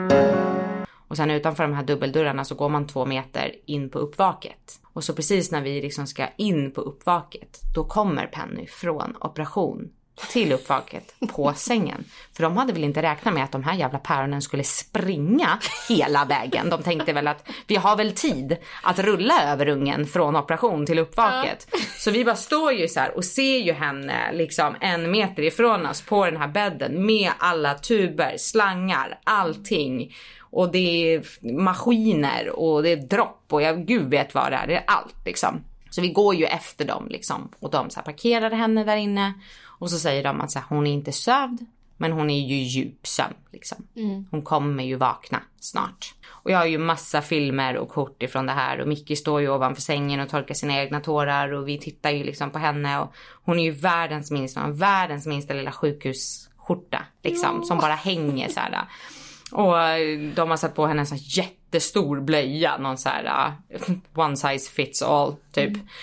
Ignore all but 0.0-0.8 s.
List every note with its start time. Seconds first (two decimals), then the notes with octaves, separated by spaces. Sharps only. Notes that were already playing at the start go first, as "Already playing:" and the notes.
Already playing: F#3
0.10 C#3 G#3
0.33 F#4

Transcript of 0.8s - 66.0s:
och sen utanför de här dubbeldörrarna så går man två meter in på uppvaket. Och så precis när vi liksom ska in på uppvaket, då kommer Penny från operation till uppvaket på sängen. För de hade väl inte räknat med att de här jävla päronen skulle springa hela vägen. De tänkte väl att vi har väl tid att rulla över ungen från operation till uppvaket. Ja. Så vi bara står ju så här och ser ju henne liksom en meter ifrån oss på den här bädden med alla tuber, slangar, allting. Och det är maskiner och det är dropp och jag gud vet vad det är. Det är allt liksom. Så vi går ju efter dem liksom. Och de så här parkerade henne där inne. Och så säger de att så här, hon är inte sövd. Men hon är ju djup sömn liksom. Mm. Hon kommer ju vakna snart. Och jag har ju massa filmer och kort ifrån det här. Och Mickey står ju ovanför sängen och torkar sina egna tårar. Och vi tittar ju liksom på henne. Och hon är ju världens minsta, världens minsta lilla sjukhusskjorta. Liksom. Ja. Som bara hänger så här. Och de har satt på henne en sån här jättestor blöja, någon så här uh, one size fits all typ.